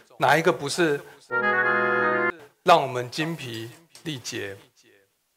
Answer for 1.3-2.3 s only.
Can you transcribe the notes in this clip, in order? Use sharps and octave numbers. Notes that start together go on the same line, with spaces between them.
B2 G#3 A#4
G#4
F#4
F4 G#4
D#4
F4